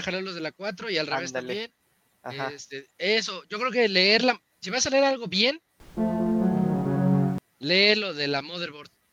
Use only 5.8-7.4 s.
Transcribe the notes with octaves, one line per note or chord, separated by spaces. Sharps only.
F3 A3
F3
F3 F#3
D#3
D#3
C#3
C#3 F#3